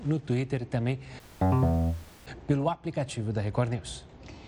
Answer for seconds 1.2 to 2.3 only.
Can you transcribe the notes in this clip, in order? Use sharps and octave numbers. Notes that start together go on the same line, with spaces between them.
F#2
C3
E2